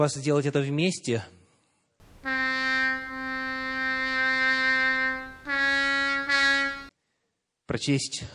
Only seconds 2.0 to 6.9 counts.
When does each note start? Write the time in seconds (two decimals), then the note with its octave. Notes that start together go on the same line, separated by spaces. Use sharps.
2.26 C4
3.07 C4
5.48 C#4
6.28 C#4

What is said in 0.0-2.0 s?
вас сделать это вместе,